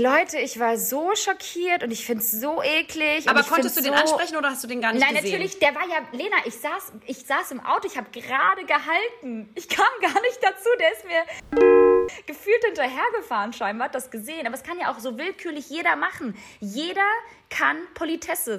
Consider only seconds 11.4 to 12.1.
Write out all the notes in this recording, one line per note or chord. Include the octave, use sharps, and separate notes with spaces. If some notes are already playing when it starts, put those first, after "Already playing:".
D4 F#4 A#4